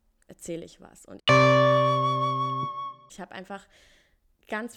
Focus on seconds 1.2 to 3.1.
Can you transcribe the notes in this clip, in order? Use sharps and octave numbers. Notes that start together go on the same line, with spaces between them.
C3 D5 C#6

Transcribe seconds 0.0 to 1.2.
erzähle ich was. Und